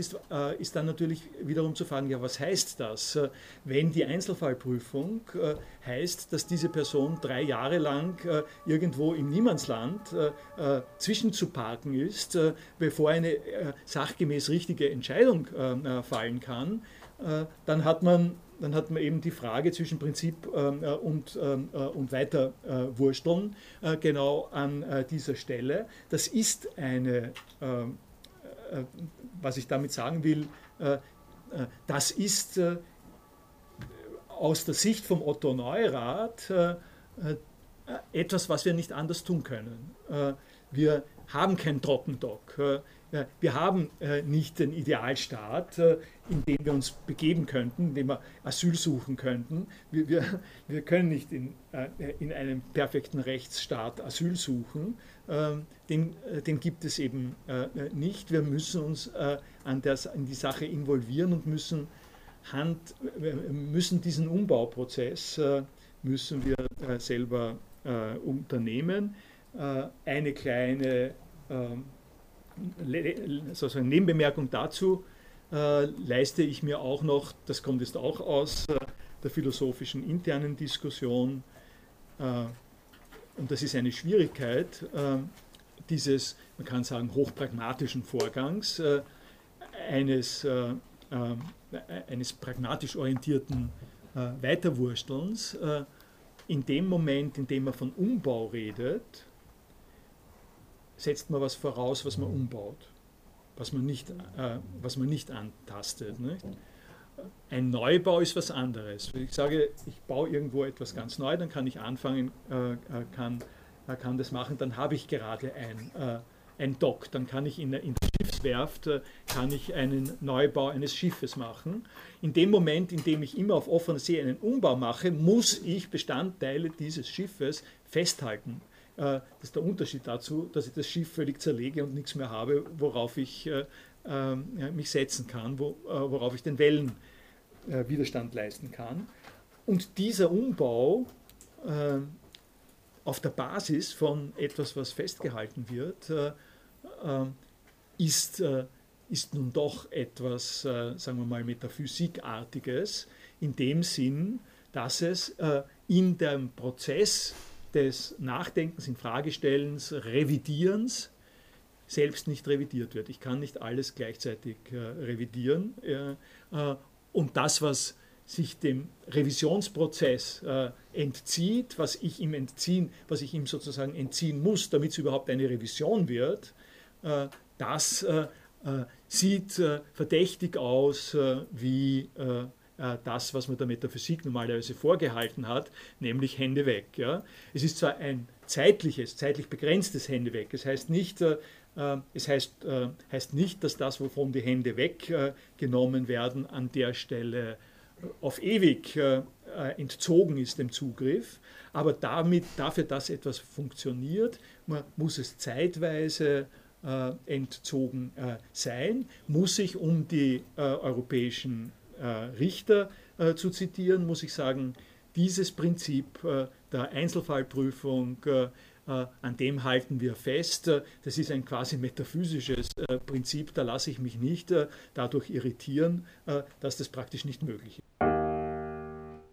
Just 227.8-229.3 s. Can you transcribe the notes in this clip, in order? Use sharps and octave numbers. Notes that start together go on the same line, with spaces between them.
D#2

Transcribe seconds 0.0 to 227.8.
ist, äh, ist dann natürlich wiederum zu fragen, ja, was heißt das? Wenn die Einzelfallprüfung heißt, dass diese Person drei Jahre lang irgendwo im Niemandsland zwischenzuparken ist, bevor eine sachgemäß richtige Entscheidung fallen kann, dann hat man dann hat man eben die Frage zwischen Prinzip ähm, äh, und, ähm, äh, und Weiterwursteln äh, genau an äh, dieser Stelle. Das ist eine, äh, was ich damit sagen will, äh, das ist aus der Sicht vom Otto Neurath etwas, was wir nicht anders tun können. wir haben kein Trockendock. Wir haben äh, nicht den Idealstaat, äh, in den wir uns begeben könnten, in dem wir Asyl suchen könnten. Wir, wir, wir können nicht in, äh, in einem perfekten Rechtsstaat Asyl suchen. Ähm, den, den gibt es eben nicht. Wir müssen uns an, der, an die Sache involvieren und müssen, Hand, müssen diesen Umbauprozess müssen wir selber unternehmen. Eine kleine ähm, sozusagen Nebenbemerkung dazu äh, leiste ich mir auch noch, das kommt jetzt auch aus äh, der philosophischen internen Diskussion, äh, und das ist eine Schwierigkeit dieses, man kann sagen, hochpragmatischen Vorgangs, eines, eines pragmatisch orientierten Weiterwurstelns, in dem Moment, in dem man von Umbau redet, setzt man was voraus, was man umbaut, was man nicht, äh, was man nicht antastet. Nicht? Ein Neubau ist was anderes. Wenn ich sage, ich baue irgendwo etwas ganz neu, dann kann ich anfangen, äh, äh kann, äh, kann das machen, dann habe ich gerade ein, äh, ein Dock, dann kann ich in, in der Schiffswerft äh, kann ich einen Neubau eines Schiffes machen. In dem Moment, in dem ich immer auf offener See einen Umbau mache, muss ich Bestandteile dieses Schiffes festhalten. Äh, das ist der Unterschied dazu, dass ich das Schiff völlig zerlege und nichts mehr habe, worauf ich äh, ähm, mich setzen kann, worauf ich den Wellen Widerstand leisten kann. Und dieser Umbau auf der Basis von etwas, was festgehalten wird, ist, ist nun doch etwas, sagen wir mal, Metaphysikartiges, in dem Sinn, dass es in dem Prozess des Nachdenkens, Infragestellens, Revidierens selbst nicht revidiert wird. Ich kann nicht alles gleichzeitig äh, revidieren. Äh, äh, und das, was sich dem Revisionsprozess äh, entzieht, was ich ihm entziehen, was ich ihm sozusagen entziehen muss, damit es überhaupt eine Revision wird, äh, das äh, sieht verdächtig aus wie das, was man der Metaphysik normalerweise vorgehalten hat, nämlich Hände weg. Ja. Es ist zwar ein zeitliches, zeitlich begrenztes Hände weg. Es heißt nicht, äh, äh, es heißt, äh, heißt nicht, dass das, wovon die Hände weggenommen äh, werden, an der Stelle auf ewig äh, entzogen ist dem Zugriff. Aber damit, dafür, dass etwas funktioniert, muss es zeitweise entzogen sein, muss sich um die europäischen äh, Richter äh, zu zitieren, muss ich sagen, dieses Prinzip äh, der Einzelfallprüfung, an dem halten wir fest. Das ist ein quasi metaphysisches Prinzip, da lasse ich mich nicht dadurch irritieren, dass das praktisch nicht möglich